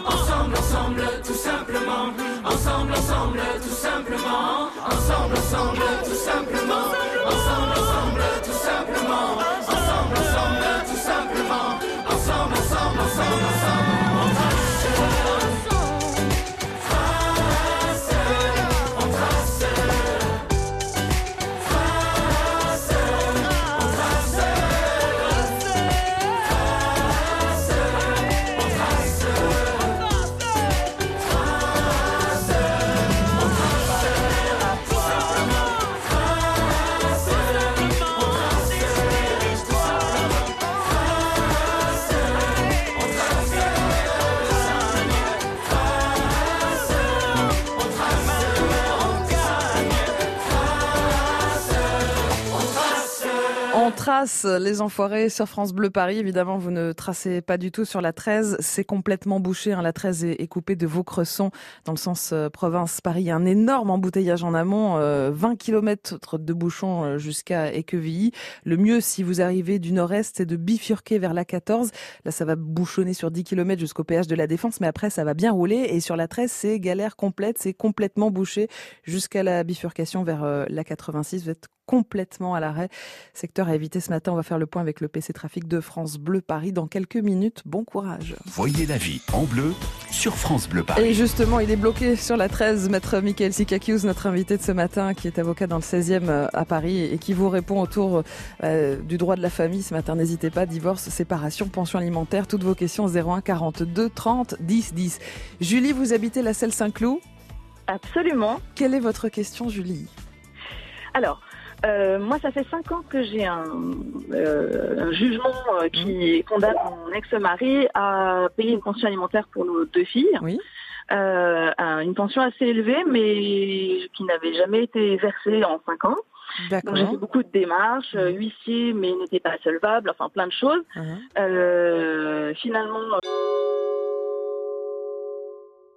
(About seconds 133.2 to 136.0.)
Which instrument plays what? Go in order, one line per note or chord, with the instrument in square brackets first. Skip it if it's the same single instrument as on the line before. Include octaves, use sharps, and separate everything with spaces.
[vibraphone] F#4 G#4 C#5 F#5 C6 D6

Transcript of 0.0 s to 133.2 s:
les enfoirés sur France Bleu Paris. Évidemment, vous ne tracez pas du tout sur la 13. C'est complètement bouché. Hein. La 13 est, coupée de Vaucresson dans le sens euh, province-Paris. A un énorme embouteillage en amont, 20 euh, km de bouchons euh, jusqu'à Équevilly. Le mieux, si vous arrivez du nord-est, c'est de bifurquer vers la 14. Là, ça va bouchonner sur 10 km jusqu'au péage de la Défense, mais après, ça va bien rouler. Et sur la 13, c'est galère complète. C'est complètement bouché jusqu'à la bifurcation vers la 86. Vous êtes complètement à l'arrêt. Secteur à éviter ce matin. On va faire le point avec le PC Trafic de France Bleu Paris dans quelques minutes. Bon courage. Voyez la vie en bleu sur France Bleu Paris. Et justement, il est bloqué sur la 13, maître Michael Sikakius, notre invité de ce matin, qui est avocat dans le 16e euh, à Paris et qui vous répond autour euh, du droit de la famille ce matin. N'hésitez pas, divorce, séparation, pension alimentaire, toutes vos questions 01 42 30 10 10. Julie, vous habitez la Selle Saint-Cloud Absolument. Quelle est votre question, Julie? Alors, euh, moi, ça fait cinq ans que j'ai un, euh, un, jugement euh, qui condamne mon ex-mari à payer une pension alimentaire pour nos deux filles. Oui. Euh, une pension assez élevée, mais qui n'avait jamais été versée en cinq ans. Donc j'ai fait beaucoup de démarches, euh, huissier, mais n'était pas solvable, enfin plein de choses. Uh-huh. Euh, finalement,